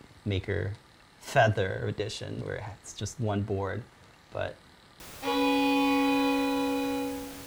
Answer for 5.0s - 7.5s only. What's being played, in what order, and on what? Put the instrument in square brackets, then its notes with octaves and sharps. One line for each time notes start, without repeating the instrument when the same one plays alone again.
[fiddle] C#4 B4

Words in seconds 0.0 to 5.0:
maker feather edition where it's just one board, but